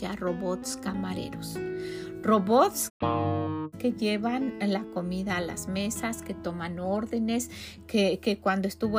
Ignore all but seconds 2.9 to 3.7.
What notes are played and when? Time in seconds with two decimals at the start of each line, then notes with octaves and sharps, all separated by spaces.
3.02 G2 A#2 D3 D#3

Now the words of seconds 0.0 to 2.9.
ya robots camareros robots